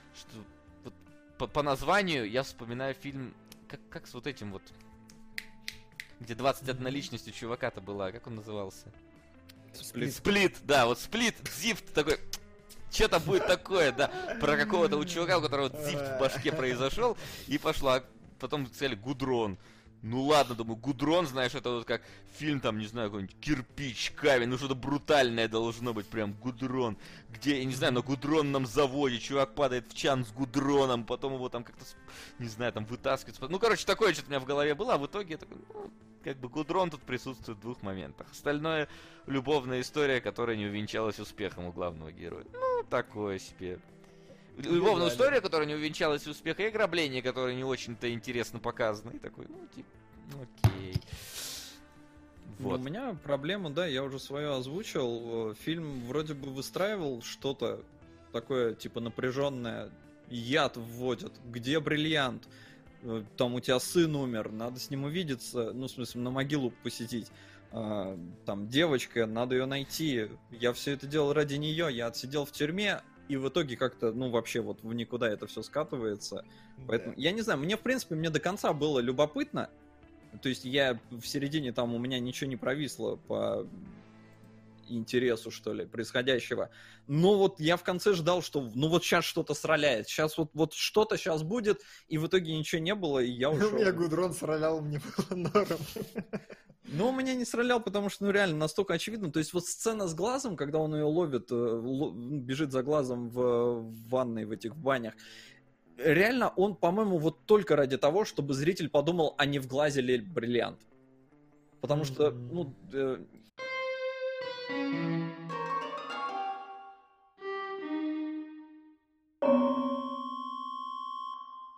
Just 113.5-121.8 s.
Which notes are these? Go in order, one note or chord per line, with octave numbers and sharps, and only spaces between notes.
C5
B4
C#4
E3
A#4 C5 C#5
C5 C#6
C#5 D5 D6
D#6
F5 G#5 C#6
G4
G4
D#4
B3 C4 C#5 A#5 C6 C#6